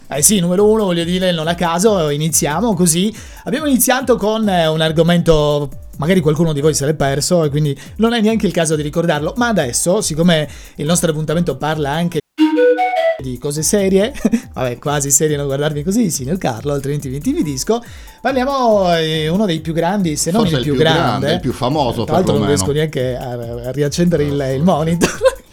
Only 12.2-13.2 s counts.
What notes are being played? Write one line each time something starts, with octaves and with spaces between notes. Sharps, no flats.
D#4
B4
F#5
E5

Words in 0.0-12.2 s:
Eh sì, numero uno, voglio dire, non a caso, iniziamo così. Abbiamo iniziato con eh, un argomento, magari qualcuno di voi se l'è perso e quindi non è neanche il caso di ricordarlo, ma adesso, siccome il nostro appuntamento parla anche